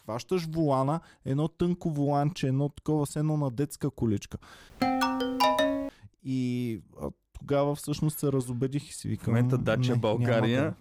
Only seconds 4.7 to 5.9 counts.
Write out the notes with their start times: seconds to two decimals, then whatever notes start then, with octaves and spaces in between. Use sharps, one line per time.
4.82 C4 F#5
5.01 A#5 D6 F#6
5.20 B4
5.40 D#5 G#5 B5
5.59 C#4 D#5